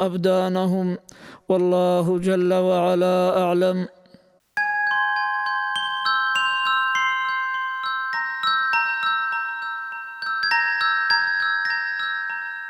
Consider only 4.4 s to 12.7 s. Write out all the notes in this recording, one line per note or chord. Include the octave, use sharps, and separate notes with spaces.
G#5 G#6
C6 G6
G#5 G#6
C6 G6
C6 G7
E6 G6
C6 F7
E6 G6
C6 C7
E6 G6
C6
E6 G6
A#5 A#6
E6 G6
A#5
E6 G6
A#5
E6 G6
A#5
E6 G6
G#6
A#5 A#6
E6 G6
A#5 G#6
E6 G6
A#6
A#5 G#6
E6 G6
A#5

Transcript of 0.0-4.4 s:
أبدانهم والله جل وعلا أعلم.